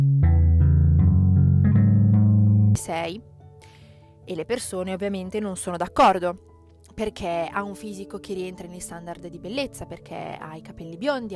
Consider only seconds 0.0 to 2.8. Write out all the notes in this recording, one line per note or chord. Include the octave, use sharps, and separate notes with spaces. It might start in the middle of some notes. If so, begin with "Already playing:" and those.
Already playing: C#3
E2 E3
C#3
F#2
C#3
G#3
G#2 F#3
G#2